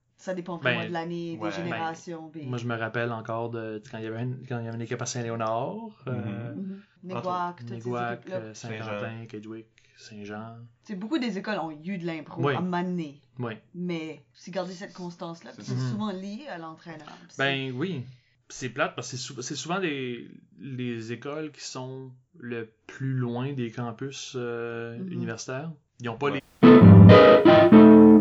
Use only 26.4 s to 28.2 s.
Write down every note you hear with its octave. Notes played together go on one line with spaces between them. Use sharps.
A3 B3 E4 A4
F2 G#2 G3
G#4 A#4 B4 D#5
E4 F4 D#5 G5
A3 D#4 A4